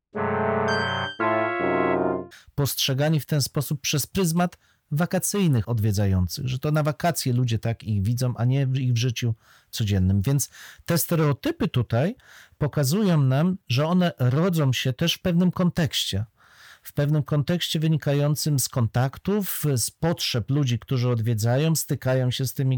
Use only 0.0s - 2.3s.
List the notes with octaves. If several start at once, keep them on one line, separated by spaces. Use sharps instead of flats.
G2 C3 F#3 G#3 A3
G6
A2 F4 C#5 E5
F#2 C3 D#4